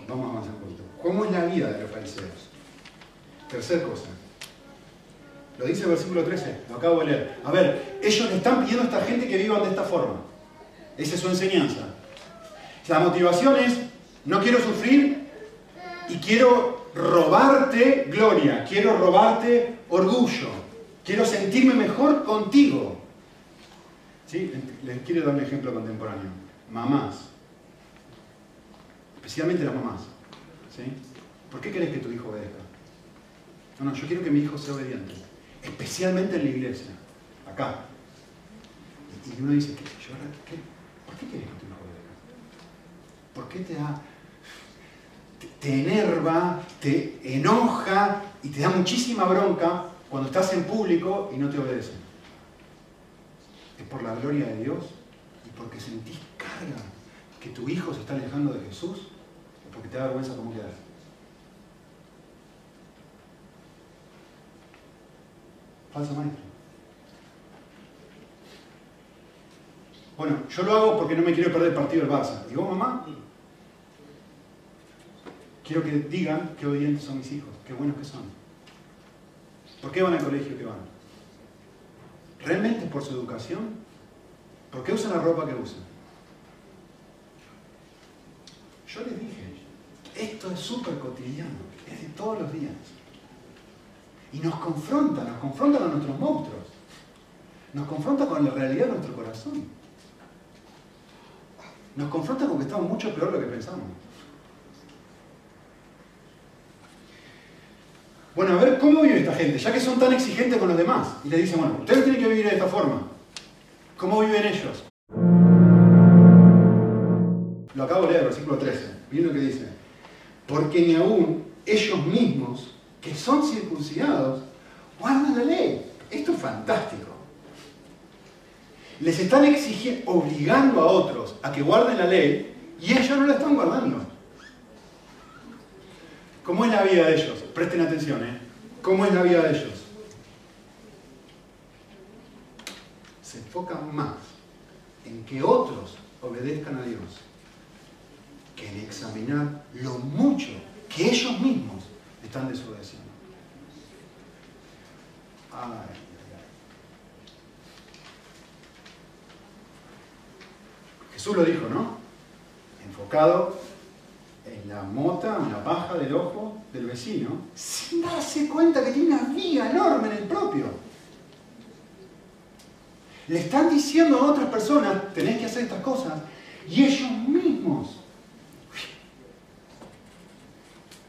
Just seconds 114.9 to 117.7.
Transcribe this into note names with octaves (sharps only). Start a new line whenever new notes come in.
A#2 D#3 F3 F#3 A3